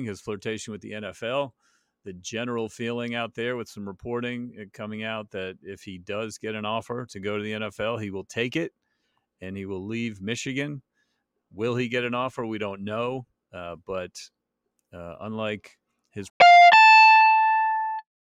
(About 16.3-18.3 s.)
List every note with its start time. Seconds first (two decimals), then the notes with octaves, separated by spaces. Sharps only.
16.41 F5
16.73 A5